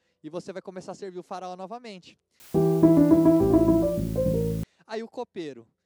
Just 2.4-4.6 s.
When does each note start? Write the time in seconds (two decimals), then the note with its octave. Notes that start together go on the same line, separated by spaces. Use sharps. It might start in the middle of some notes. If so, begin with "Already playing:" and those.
2.54 E3 G4
2.82 E3 E4
2.97 D4
3.11 E3 E4
3.25 E4
3.40 A1 G4
3.50 F4
3.53 E4
3.67 F3 E4
3.82 D5
3.97 A1
4.16 C5
4.25 A1
4.34 A#4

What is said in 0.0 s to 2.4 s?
e você vai começar a servir o faraó novamente.